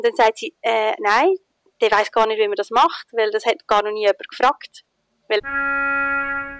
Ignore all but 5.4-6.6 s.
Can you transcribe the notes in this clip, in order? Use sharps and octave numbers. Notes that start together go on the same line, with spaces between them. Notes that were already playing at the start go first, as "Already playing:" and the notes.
C#4